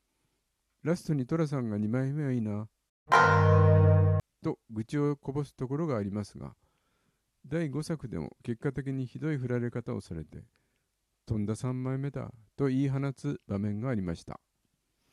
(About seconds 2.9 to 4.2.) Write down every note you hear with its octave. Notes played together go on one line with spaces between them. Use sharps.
G2 D#3 B3 A#4 C5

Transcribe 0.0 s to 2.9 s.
ラストに寅さんが2枚目はいいな、